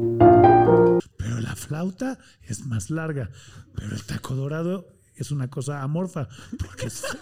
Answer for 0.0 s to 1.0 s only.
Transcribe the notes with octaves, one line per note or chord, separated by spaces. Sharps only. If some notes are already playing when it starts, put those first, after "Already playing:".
Already playing: A#2
A#1 F5
G5
F3 A#4